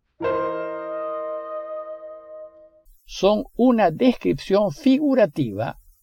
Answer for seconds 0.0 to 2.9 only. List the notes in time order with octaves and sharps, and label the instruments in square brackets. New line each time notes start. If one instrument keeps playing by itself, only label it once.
[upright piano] E3 A#4 C5 [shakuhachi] D#5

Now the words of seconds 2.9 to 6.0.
son una descripción figurativa